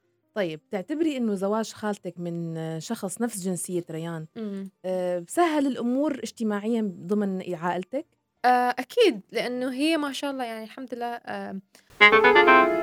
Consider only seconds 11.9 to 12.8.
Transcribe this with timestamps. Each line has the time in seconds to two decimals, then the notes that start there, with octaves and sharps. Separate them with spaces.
12.01 G#3 G#4
12.12 A3 A4
12.24 B3 G#4
12.35 D4 F4
12.47 C4 E4